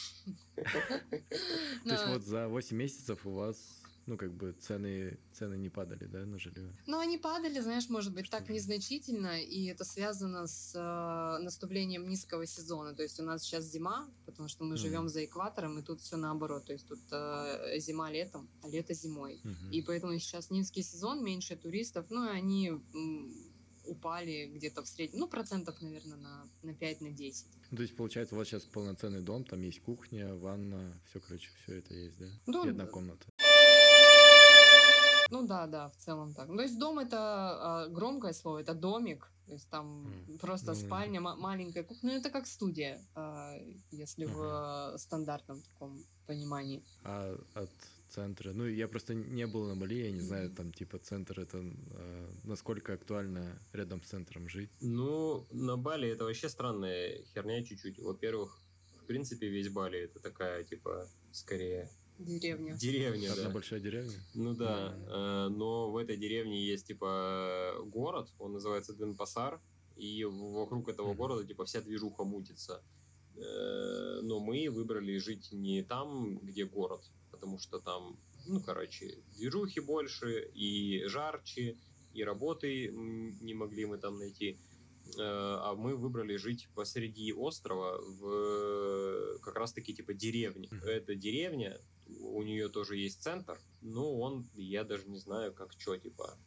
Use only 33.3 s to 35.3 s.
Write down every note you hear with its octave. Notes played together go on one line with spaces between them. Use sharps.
D5 A6